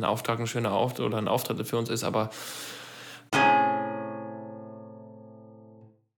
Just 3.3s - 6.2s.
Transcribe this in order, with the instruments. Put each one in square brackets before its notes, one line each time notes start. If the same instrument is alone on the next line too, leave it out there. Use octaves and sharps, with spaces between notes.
[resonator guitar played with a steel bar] A2 C3 C#4 G#4